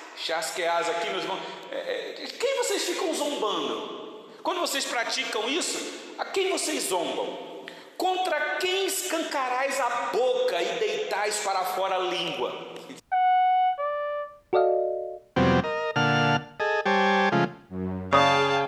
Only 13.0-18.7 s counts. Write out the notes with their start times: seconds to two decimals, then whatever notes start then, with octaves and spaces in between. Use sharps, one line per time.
13.12 F#5
13.79 D5
14.53 F#4 A4 D5 D#5 F5
15.36 F2 C3 F#3 G3 B3 C4
15.64 A#4 D#5
15.96 A#2 D3 F5 F#5 A5 F6
16.60 G#4 A4 D#5
16.86 G3 G4 C5 C#5 G#5 A5
17.32 C#3 F3 G#3 A3 F4
17.69 F#2
18.13 C#3 G#4 D5 F5 G5 A5 D#6